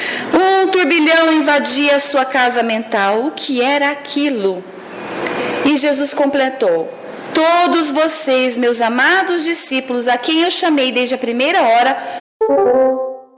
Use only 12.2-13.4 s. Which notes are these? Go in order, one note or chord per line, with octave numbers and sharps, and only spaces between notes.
A4
C#4
G4
B3
C4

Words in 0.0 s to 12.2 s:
Um turbilhão invadia sua casa mental. O que era aquilo? E Jesus completou: Todos vocês, meus amados discípulos, a quem eu chamei desde a primeira hora,